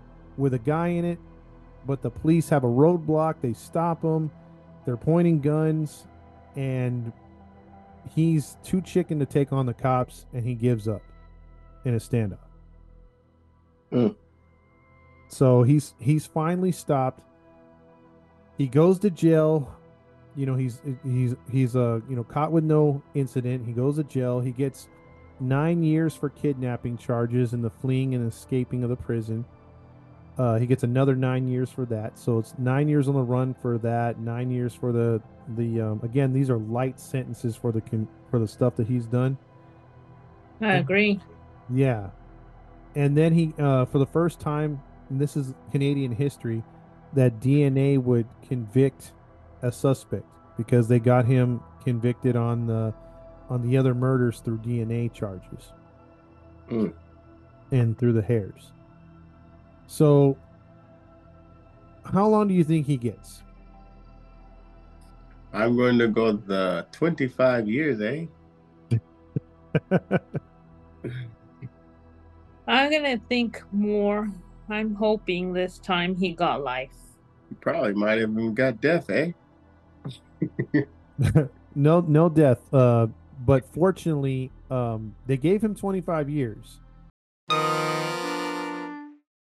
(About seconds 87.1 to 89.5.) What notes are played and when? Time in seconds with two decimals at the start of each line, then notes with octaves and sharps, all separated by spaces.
87.50 D#3 F3 B3 A#4 D#6
88.23 D4